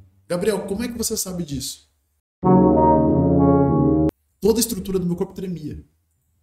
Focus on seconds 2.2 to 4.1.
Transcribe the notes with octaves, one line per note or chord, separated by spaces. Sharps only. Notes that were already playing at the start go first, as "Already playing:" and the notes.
D#2 C#3 F#3
D#4
F2 C#3
C#4
D#2 C#3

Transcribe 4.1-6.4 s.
Toda a estrutura do meu corpo tremia.